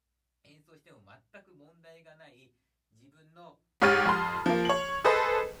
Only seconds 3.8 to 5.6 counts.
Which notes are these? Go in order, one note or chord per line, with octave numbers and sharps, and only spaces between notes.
G#2 G4 C#5 F6 A6 D#7
F2 C6
F3 A#3
C#5 F#7
G#4 A4 B4 C5 D#5